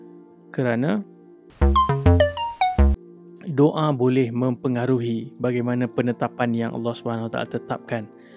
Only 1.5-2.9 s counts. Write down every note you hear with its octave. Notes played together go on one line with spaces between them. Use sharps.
C#2
C6
C#3
F2
D5
A#5
F#5
C#2